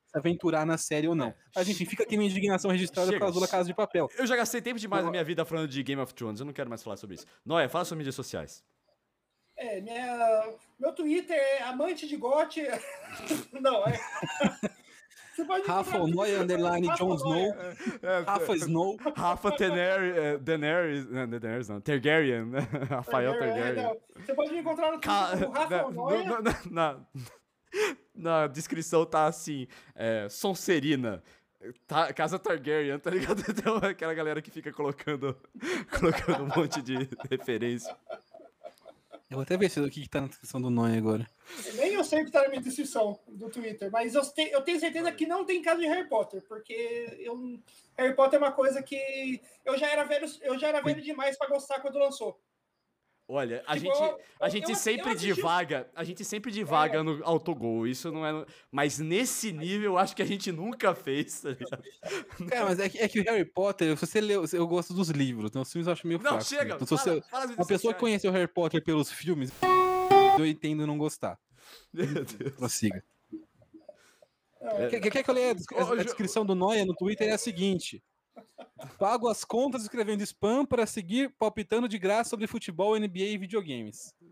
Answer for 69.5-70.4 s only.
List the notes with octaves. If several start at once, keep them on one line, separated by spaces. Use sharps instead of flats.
F#4
G4